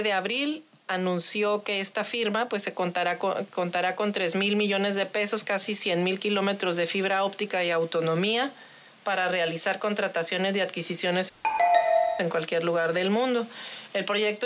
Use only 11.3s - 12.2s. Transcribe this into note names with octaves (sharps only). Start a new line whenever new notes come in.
A5
F5
E5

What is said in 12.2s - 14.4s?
en cualquier lugar del mundo. El proyecto